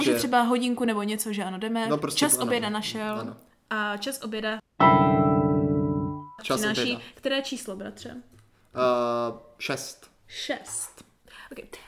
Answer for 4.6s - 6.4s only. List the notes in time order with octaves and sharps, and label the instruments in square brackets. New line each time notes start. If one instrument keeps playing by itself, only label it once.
[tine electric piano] C2 F#2 [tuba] D3 [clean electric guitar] E5 G5 [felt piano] B5 E6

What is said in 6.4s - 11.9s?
Čas přináší, oběda. které číslo, bratře? uh, šest. Šest. Okay.